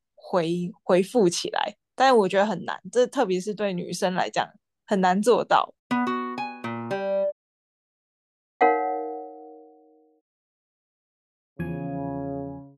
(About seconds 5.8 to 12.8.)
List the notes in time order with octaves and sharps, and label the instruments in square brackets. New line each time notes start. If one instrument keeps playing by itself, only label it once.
[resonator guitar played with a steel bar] B3
F#4
G#5
A#2
G3
[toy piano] D#4 A#4 C#5 F5 F#5
[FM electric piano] E2 F3 G#5 [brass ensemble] C#3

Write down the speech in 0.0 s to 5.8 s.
回回复起来，但是我觉得很难，这特别是对女生来讲很难做到。